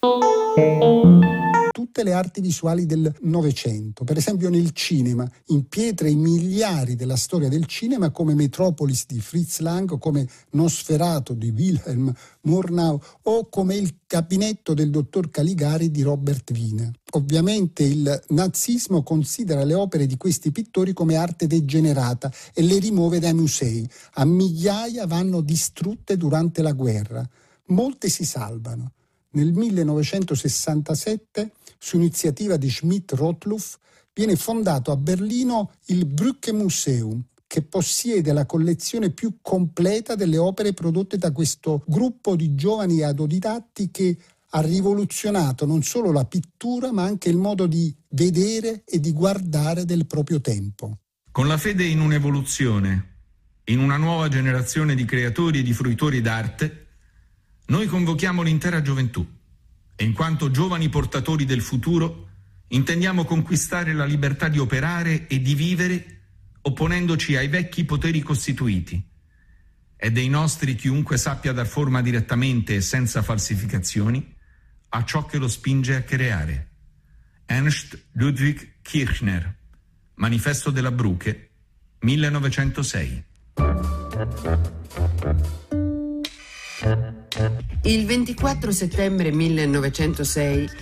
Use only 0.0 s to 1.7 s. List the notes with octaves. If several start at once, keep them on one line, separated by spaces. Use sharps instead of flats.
B3
A4
D#3
A#3
F2
A5
A#4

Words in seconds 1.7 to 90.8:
tutte le arti visuali del Novecento, per esempio nel cinema, in pietre miliari della storia del cinema come Metropolis di Fritz Lang come Nosferato di Wilhelm Murnau o come il gabinetto del dottor Caligari di Robert Wiener. Ovviamente il nazismo considera le opere di questi pittori come arte degenerata e le rimuove dai musei. A migliaia vanno distrutte durante la guerra. Molte si salvano. Nel 1967, su iniziativa di Schmidt-Rottluff, viene fondato a Berlino il Brücke Museum, che possiede la collezione più completa delle opere prodotte da questo gruppo di giovani autodidatti che ha rivoluzionato non solo la pittura ma anche il modo di vedere e di guardare del proprio tempo. Con la fede in un'evoluzione, in una nuova generazione di creatori e di fruitori d'arte, noi convochiamo l'intera gioventù e in quanto giovani portatori del futuro intendiamo conquistare la libertà di operare e di vivere opponendoci ai vecchi poteri costituiti. È dei nostri chiunque sappia dar forma direttamente e senza falsificazioni a ciò che lo spinge a creare. Ernst Ludwig Kirchner, Manifesto della Bruche, 1906. Il 24 settembre 1906